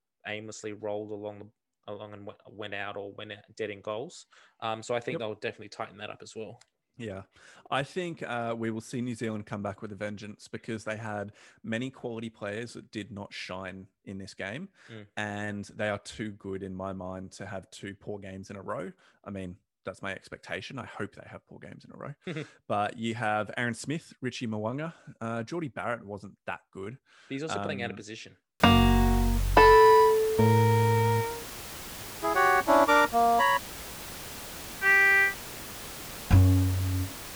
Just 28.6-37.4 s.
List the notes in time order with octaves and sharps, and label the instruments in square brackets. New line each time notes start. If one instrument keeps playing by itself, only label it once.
[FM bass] F#1 [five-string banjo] A#3 [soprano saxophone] F#4
[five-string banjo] A4 [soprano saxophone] B5
[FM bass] A2 [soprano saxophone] A#4
[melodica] E4 G#4
F#4 G4 C#5 F#5
C#4 D4 E4
D4 A#4 A#5 D6
A#3
C#5 A#5 B5
[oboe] G4
[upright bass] F#2 C#4